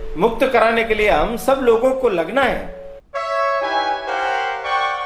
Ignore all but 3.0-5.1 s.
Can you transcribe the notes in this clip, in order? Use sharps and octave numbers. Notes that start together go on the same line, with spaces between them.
C#5 E5
D#4 E4 G4 B4 G#5
G4 A#4 C5 C#5 F5 F#5
D5 F#5 G5 C#6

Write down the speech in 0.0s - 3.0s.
मुक्त कराने के लिए हम सब लोगों को लगना है,